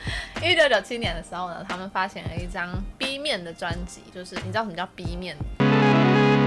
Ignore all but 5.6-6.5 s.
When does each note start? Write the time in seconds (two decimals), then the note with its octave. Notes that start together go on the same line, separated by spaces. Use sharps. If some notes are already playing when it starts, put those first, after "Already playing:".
Already playing: C#3 G#3 B3
5.71 A4
5.82 G#4
5.93 E4
6.04 F#4
6.15 G#4